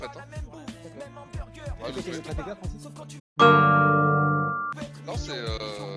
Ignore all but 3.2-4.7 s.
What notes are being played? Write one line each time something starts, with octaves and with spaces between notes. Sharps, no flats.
G2 D3 F#3 A#3 D6 F6